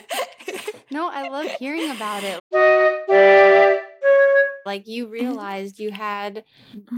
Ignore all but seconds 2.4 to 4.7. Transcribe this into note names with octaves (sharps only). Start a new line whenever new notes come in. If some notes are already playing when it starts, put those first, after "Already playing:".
F#4 D#5
G4 D5 E5
C#5